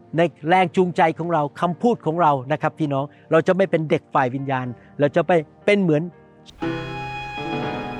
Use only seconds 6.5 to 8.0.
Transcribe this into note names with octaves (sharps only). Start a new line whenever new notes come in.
C3 E3 G#5
D3
E3
B2 D3
G#2 B2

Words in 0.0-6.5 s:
ในแรงจูงใจของเราคำพูดของเรานะครับพี่น้องเราจะไม่เป็นเด็กฝ่ายวิญญาณเราจะไปเป็นเหมือน